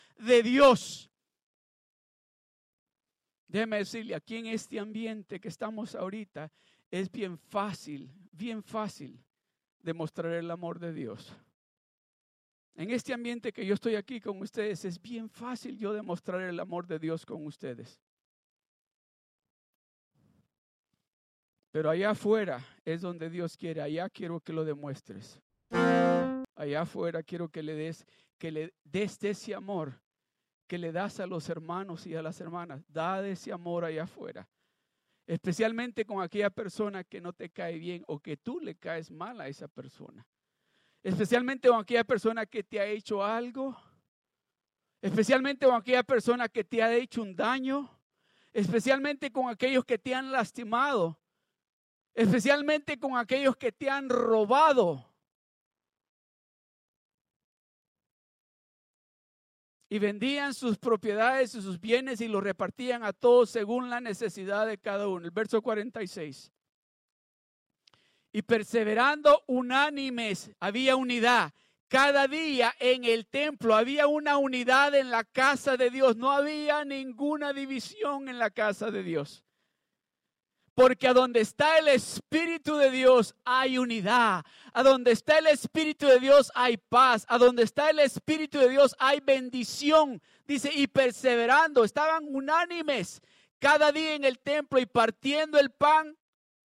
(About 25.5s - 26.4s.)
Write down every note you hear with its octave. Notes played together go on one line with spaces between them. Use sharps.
F3 A#3 C4